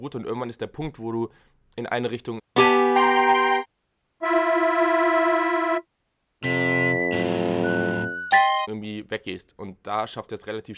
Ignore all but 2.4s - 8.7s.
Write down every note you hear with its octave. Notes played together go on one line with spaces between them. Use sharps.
B3 G4 G#5
G5 A#5 C6
E4 F4 E5
F2 C3 B6
A2 F#3
F#6
D#5 G5 C6 A6 B6